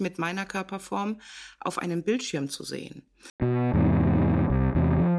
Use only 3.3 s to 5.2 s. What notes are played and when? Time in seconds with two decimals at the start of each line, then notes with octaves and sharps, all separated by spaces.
3.42 B2
3.73 E2 G#2 C3
4.50 C2
4.75 E2 C3
4.99 F3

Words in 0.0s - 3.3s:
mit meiner Körperform auf einem Bildschirm zu sehen.